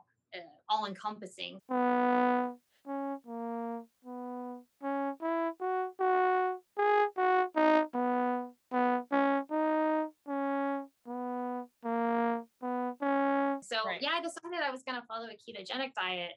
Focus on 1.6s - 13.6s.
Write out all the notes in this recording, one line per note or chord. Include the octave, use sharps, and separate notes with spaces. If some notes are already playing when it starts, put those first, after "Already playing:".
B3
C#4
A#3
B3
C#4
E4
F#4
F#4
G#4
F#4
D#4
B3
B3
C#4
D#4
C#4
B3
A#3
B3
C#4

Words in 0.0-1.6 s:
uh, all encompassing.